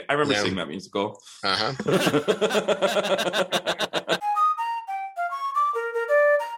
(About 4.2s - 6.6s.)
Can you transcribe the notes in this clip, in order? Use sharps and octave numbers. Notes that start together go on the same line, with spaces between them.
G#5
D#6
A#5
G5
F5
C#6
D6
A#4
A#4
D5
A#5